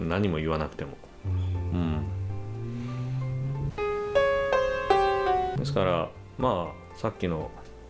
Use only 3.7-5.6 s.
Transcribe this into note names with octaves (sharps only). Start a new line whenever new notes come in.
G#4
C#5
C5
G4
F#4